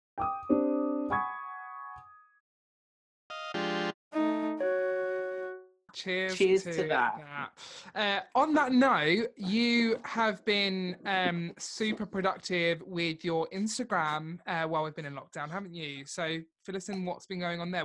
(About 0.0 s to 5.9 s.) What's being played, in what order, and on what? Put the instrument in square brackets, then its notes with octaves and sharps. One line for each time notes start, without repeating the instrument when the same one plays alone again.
[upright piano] G5 D6 D#6
C4 D4 G4 C5
F#5 G#5 B5 C#6 D#6 G#6
[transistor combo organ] D#5 F5
F3 G#3 D4 F4 G4
[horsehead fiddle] A3 D#4
[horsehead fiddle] F#4 [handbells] C#5